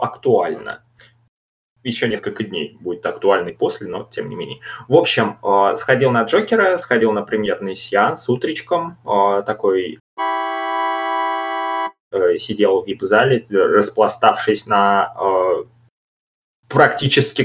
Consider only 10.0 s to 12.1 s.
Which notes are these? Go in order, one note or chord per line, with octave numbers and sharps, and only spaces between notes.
E4 G4 B5 C#6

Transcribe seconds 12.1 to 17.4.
э, сидел в вип-зале, распластавшись на практически